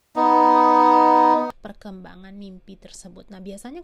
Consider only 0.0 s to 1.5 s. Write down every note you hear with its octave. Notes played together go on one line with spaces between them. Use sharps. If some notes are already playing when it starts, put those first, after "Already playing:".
B3 D#4